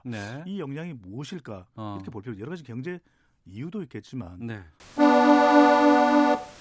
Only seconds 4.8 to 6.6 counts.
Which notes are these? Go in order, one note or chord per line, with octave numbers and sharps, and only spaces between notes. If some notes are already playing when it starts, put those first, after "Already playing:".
B3 D4